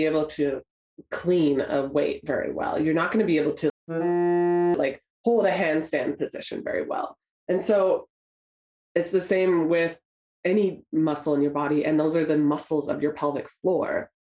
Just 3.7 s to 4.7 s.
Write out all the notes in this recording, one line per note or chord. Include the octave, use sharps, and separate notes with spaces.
E3
F3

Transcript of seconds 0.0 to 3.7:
able to clean a weight very well. You're not going to be able to